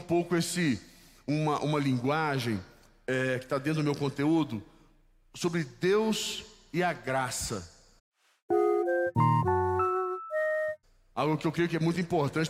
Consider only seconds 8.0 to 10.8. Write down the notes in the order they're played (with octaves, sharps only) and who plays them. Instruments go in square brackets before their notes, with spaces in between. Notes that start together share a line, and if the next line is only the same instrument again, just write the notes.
[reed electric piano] F4 F#5 [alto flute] G#4
[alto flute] C5
[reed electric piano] A#2 D#3 C6 [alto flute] A#5
[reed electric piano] F#2 A5 [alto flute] F#4
[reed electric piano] E6
[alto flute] D#5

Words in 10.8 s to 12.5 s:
Algo que eu creio que é muito importante